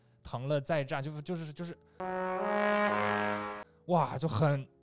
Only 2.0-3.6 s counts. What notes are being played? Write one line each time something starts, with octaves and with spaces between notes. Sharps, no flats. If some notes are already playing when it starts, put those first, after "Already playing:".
Already playing: F#3
G#3
G#2